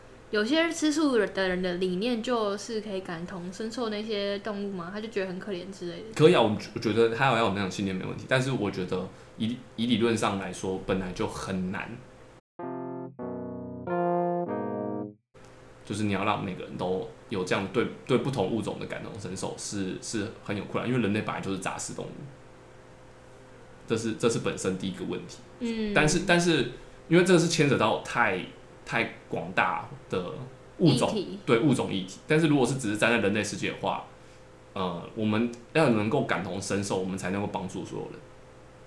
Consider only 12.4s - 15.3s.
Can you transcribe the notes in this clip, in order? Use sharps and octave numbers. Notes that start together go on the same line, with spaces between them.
C3 F3
F#2 B2
F3 F4 A#4
G#2 B2 A#3 D#4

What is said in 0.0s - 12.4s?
有些吃素的人的理念就是可以感同身受那些动物嘛，他就觉得很可怜之类的。可以啊，我觉得他要有那种信念没问题，但是我觉得以以理论上来说，本来就很难，